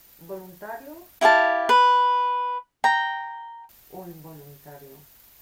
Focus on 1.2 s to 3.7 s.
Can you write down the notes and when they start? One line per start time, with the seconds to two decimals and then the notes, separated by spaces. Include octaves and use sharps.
1.21 E4 G4 F5 A5
1.69 B4
2.84 G5 A#5